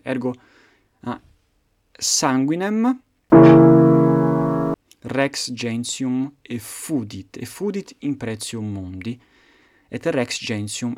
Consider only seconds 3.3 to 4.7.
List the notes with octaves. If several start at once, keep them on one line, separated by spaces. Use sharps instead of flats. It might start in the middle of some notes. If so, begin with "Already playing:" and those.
C#3 E3 A#3 C#4 E4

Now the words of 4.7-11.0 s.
rex gentium effudit, effudit in pretium mundi, et rex gentium